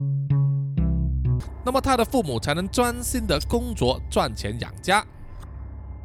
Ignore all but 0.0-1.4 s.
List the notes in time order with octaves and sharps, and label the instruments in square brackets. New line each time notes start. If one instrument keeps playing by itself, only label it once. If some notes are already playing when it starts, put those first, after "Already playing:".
Already playing: [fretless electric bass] C#3
C#3
C2 E3
B2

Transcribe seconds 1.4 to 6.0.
那么他的父母才能专心的工作赚钱养家。